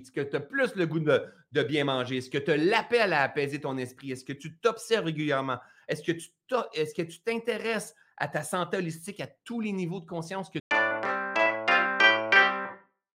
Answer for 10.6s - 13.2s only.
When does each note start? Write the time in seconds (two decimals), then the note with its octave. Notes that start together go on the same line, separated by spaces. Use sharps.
10.71 A2 D4 D5
11.03 G3 C4
11.36 A2 E4 E5
11.68 G3 C4 F4 F5
12.00 A2 G4 G5
12.32 G3 C4 G4 G5